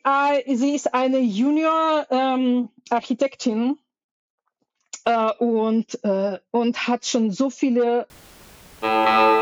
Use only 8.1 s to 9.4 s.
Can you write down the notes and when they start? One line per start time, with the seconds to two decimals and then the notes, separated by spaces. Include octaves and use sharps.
8.83 A2
9.06 A2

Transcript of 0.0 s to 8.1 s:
äh, sie ist eine Junior ähm, äh, und äh, und hat schon so viele